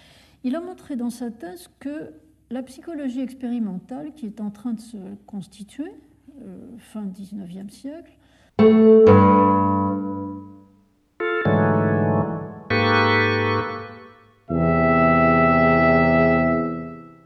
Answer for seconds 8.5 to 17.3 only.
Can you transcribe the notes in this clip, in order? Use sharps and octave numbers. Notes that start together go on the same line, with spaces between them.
A3
G2
F4 A4
G#2 D3 E3 F#3 G#3 A3
G#2 A#3 G4 A4 B4 C#6
E2 C3 G#4 E5